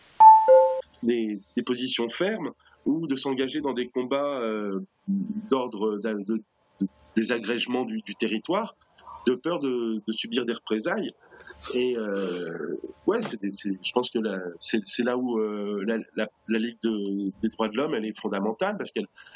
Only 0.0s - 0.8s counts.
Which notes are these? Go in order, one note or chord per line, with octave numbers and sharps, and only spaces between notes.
A5
C5